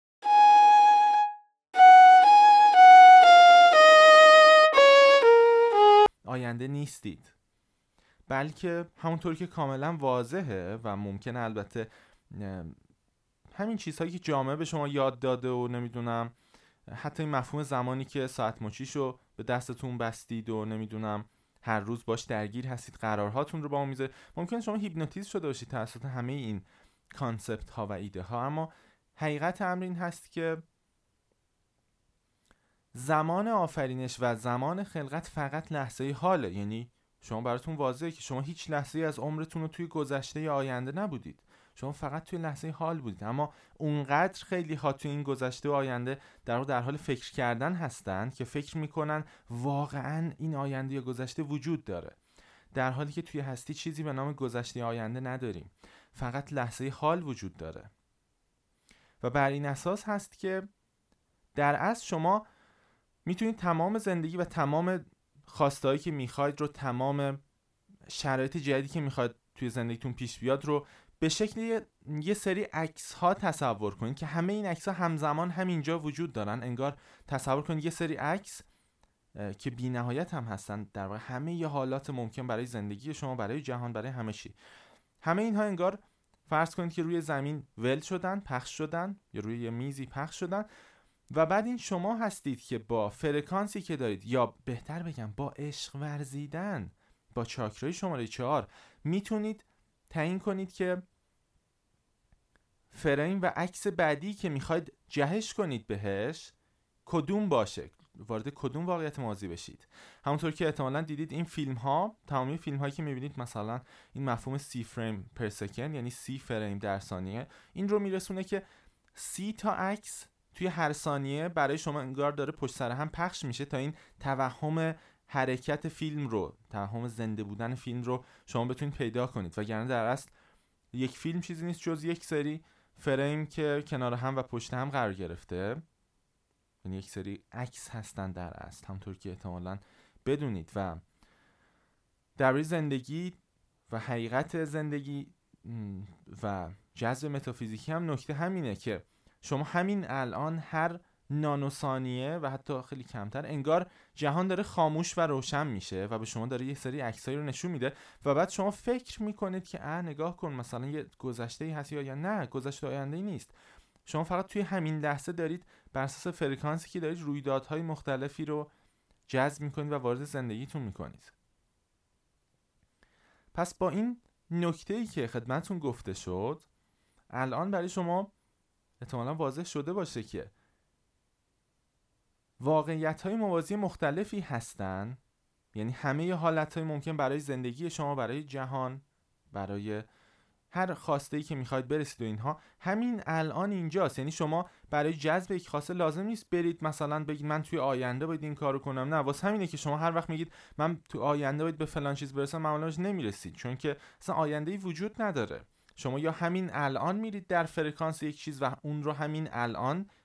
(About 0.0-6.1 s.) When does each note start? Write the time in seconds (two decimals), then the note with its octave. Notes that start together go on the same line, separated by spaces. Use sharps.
0.27 G#5
1.77 F#5
2.26 G#5
2.76 F#5
3.26 F5
3.75 D#5
4.75 C#5
5.25 A#4
5.74 G#4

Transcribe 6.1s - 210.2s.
آینده نیستید. بلکه همونطور که کاملا واضحه و ممکنه البته همین چیزهایی که جامعه به شما یاد داده و نمی‌دونم حتی این مفهوم زمانی که ساعت مچیشو به دستتون بستید و نمی‌دونم هر روز باش درگیر هستید قرارهاتون رو با اون میزه ممکن شما هیپنوتیزم شده باشید توسط همه این کانسپت ها و ایده ها اما حقیقت امر این هست که زمان آفرینش و زمان خلقت فقط لحظه حاله. یعنی شما براتون واضحه که شما هیچ لحظه از عمرتون رو توی گذشته یا آینده نبودید. شما فقط توی لحظه حال بودید. اما اونقدر خیلی ها توی این گذشته و آینده در در حال فکر کردن هستند که فکر می‌کنن واقعا این آینده یا گذشته وجود داره. در حالی که توی هستی چیزی به نام گذشته آینده نداریم. فقط لحظه حال وجود داره. و بر این اساس هست که در اصل شما می‌تونید تمام زندگی و تمام خواستهایی که می‌خواید رو تمام شرایط جدیدی که می‌خواید توی زندگیتون پیش بیاد رو به شکل یه سری عکس ها تصور کنید که همه این عکس ها همزمان همینجا وجود دارن. انگار تصور کنید یه سری عکس که بی نهایت هم هستن. در واقع همه یه حالات ممکن برای زندگی شما برای جهان برای همه چی. همه اینها انگار فرض کنید که روی زمین ول شدن پخش شدن یا روی یه میزی پخش شدن. و بعد این شما هستید که با فرکانسی که دارید یا بهتر بگم با عشق ورزیدن با چاکرای شماره چهار می‌تونید تعیین کنید که فریم و عکس بعدی که می‌خواید جهش کنید بهش کدوم باشه. وارد کدوم واقعیت مازی بشید. همونطور که احتمالا دیدید این فیلم ها تمامی فیلم هایی که می‌بینید مثلا این مفهوم سی فریم پر سکند یعنی سی فریم در ثانیه این رو میرسونه که سی تا عکس توی هر ثانیه برای شما انگار داره پشت سر هم پخش میشه تا این توهم حرکت فیلم رو توهم زنده بودن فیلم رو شما بتونید پیدا کنید. وگرنه در اصل یک فیلم چیزی نیست جز یک سری فریم که کنار هم و پشت هم قرار گرفته. یعنی یک سری عکس هستن در اصل همطور که احتمالا بدونید. و در زندگی و حقیقت زندگی و جذب متافیزیکی هم نکته همینه که شما همین الان هر نانوسانیه و حتی خیلی کمتر انگار جهان داره خاموش و روشن میشه و به شما داره یه سری عکسایی رو نشون میده و بعد شما فکر می‌کنید که اه نگاه کن مثلا یه گذشته ای هست یا نه گذشته آینده ای نیست. شما فقط توی همین لحظه دارید بر اساس فرکانسی که دارید رویدادهای مختلفی رو جذب می‌کنید و وارد زندگیتون می‌کنید. پس با این نکته ای که خدمتون گفته شد الان برای شما احتمالا واضح شده باشه که واقعیت های موازی مختلفی هستن. یعنی همه حالت های ممکن برای زندگی شما برای جهان برای هر خواسته ای که می‌خواید برسید و اینها. همین الان اینجاست. یعنی شما برای جذب یک خواسته لازم نیست برید مثلا بگید من توی آینده باید این کارو کنم. نه واسه همینه که شما هر وقت میگید من تو آینده باید به فلان چیز برسم معمولا نمی‌رسید. چون که اصلا آینده ای وجود نداره. شما یا همین الان میرید در فرکانس یک چیز و اون رو همین الان